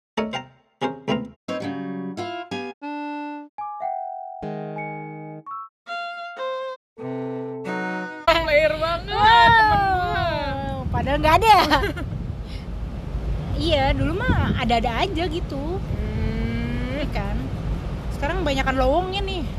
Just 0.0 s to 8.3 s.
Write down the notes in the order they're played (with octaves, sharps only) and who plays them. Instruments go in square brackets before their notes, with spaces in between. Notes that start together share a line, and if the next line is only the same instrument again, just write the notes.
[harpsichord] A3 D4 A4 A#4 C#5 D#5
C5 F5 G5 A5 A#5
C3 C#4 G#4 A#4 C5
C#2 A3 B3 C4 F5 A#5
[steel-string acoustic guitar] C4 D#4 B4 C#5
C#3 F#3 G3
E4 F4 F5
B3 G4 F5 G#5
[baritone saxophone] D4
[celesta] G#5 D6
E5 F#5 G5
[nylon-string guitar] D#3 G#3
[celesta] G#5 C#7
C#6 E6
[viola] F5
C5
[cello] C3 [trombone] A4 [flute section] B4
[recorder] F#3 [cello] D#4 [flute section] F#4 B4 F#6